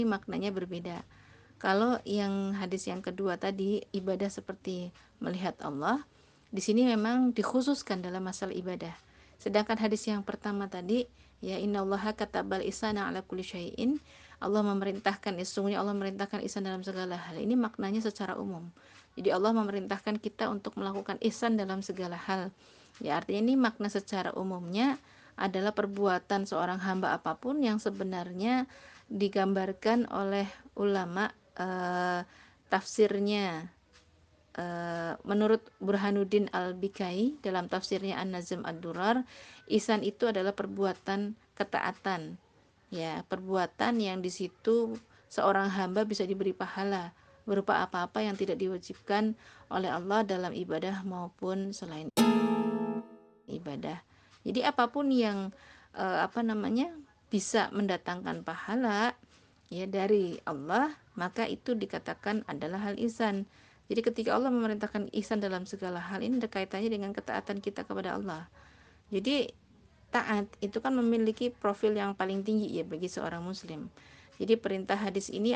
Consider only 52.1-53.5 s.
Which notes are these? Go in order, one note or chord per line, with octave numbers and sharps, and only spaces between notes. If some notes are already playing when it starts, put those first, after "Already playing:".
E3 A3 A#3 G#4 A4